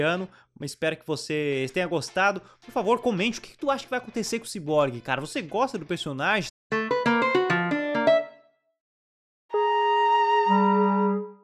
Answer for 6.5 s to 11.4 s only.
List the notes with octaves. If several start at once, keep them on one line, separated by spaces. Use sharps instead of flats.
A3
B4
A#3
C5
F#4
F3
D4
A#3
E5
G#4 A#5
G3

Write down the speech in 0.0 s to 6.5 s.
ano. Espero que você tenha gostado. Por favor, comente o que, que tu acha que vai acontecer com o Cyborg, cara. Você gosta do personagem?